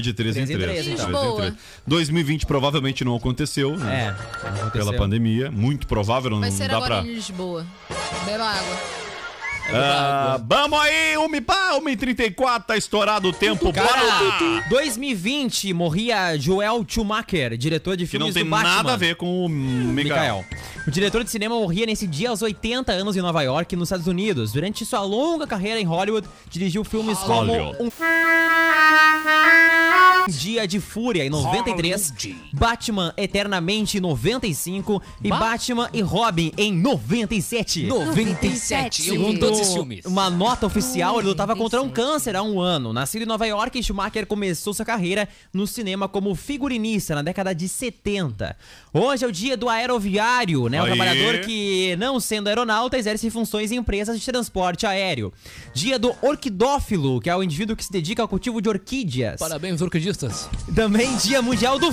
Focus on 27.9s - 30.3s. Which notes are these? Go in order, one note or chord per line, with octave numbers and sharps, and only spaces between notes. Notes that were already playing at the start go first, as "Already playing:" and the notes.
E4
E4
E4
D#4
D#4
D#4
E4
E4
F#4
F#4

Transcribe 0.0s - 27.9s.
de 3 em 13 em 3. 13, então. 3 em 3. 2020 provavelmente não aconteceu, né? É, aconteceu. Pela pandemia. Muito provável, não Vai ser dá agora pra. em Lisboa. Beba água. Ah, vamos aí, 1 pá, 1h34, tá estourado o tempo. Bora Cara, lá! 2020 morria Joel Schumacher, diretor de Que filmes não tem do Batman. nada a ver com o Mikael. Mikael. O diretor de cinema morria nesse dia aos 80 anos em Nova York, nos Estados Unidos. Durante sua longa carreira em Hollywood, dirigiu filmes Hollywood. como